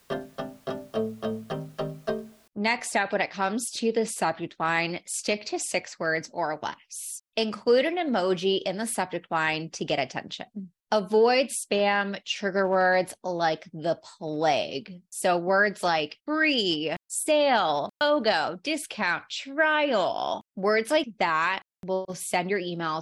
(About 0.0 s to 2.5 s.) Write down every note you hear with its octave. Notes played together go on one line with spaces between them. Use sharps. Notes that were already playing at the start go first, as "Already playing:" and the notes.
C3 G3 D4 F4 C5
C3 G3 D4
C3 G3 D4
A2 A3 D#4
A2 A3 D#4
D#3 G3 C4 D#4
D#3 G3 C4 D#4
A3 D#4 G4 C5 D#5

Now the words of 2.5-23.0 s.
Next up, when it comes to the subject line, stick to six words or less. Include an emoji in the subject line to get attention. Avoid spam trigger words like the plague. So, words like free, sale, BOGO, discount, trial, words like that will send your email